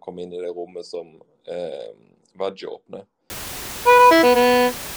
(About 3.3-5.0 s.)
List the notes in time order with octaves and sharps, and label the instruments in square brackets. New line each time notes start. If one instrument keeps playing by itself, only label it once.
[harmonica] B4
B4
E4
B3
B3